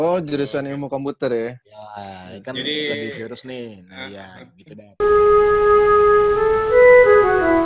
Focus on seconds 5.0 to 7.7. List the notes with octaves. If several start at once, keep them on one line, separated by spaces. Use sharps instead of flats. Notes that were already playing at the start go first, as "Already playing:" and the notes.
Already playing: G#4
A4
B4
G#4
F#4
E4